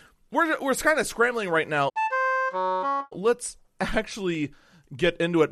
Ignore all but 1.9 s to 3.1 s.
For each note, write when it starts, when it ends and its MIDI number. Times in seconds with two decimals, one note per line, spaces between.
1.97 2.06 81
2.11 2.48 72
2.52 2.82 54
2.82 3.00 61